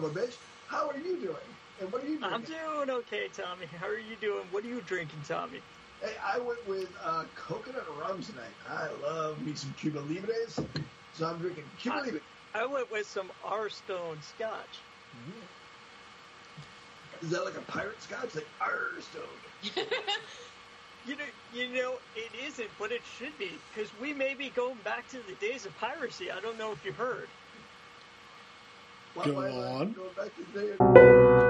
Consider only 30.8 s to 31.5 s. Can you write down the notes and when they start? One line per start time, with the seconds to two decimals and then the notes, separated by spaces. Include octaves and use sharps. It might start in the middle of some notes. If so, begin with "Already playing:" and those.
Already playing: C2 B2
30.96 B4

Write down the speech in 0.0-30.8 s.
of a bitch. How are you doing? And what are you doing? I'm doing okay, Tommy. How are you doing? What are you drinking, Tommy? Hey, I went with uh, coconut rum tonight. I love me some Cuba Libres, so I'm drinking Cuba Ah. Libre. I went with some R Stone Scotch. Is that like a pirate scotch? Like Arstone. You know, you know, it isn't, but it should be because we may be going back to the days of piracy. I don't know if you heard. Why, Go why on. Going back to the